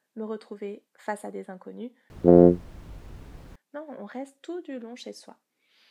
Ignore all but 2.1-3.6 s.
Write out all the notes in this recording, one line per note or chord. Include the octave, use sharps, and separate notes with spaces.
F2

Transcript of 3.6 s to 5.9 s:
Non, on reste tout du long chez soi.